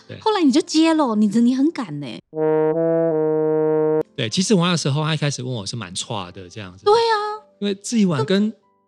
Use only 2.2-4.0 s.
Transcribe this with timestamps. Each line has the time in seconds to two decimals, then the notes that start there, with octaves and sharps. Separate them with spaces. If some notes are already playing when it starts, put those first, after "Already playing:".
2.36 D#3
2.74 E3
3.11 D#3